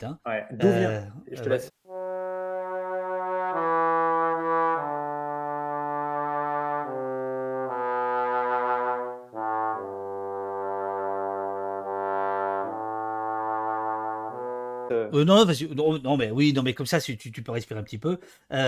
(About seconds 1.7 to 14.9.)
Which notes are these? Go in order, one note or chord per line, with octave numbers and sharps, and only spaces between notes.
F#3
E3
E3
D3
C3
B2
A2
G2
G2
A2
B2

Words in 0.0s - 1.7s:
Hein. Ouais, d'où vient? Je te laisse.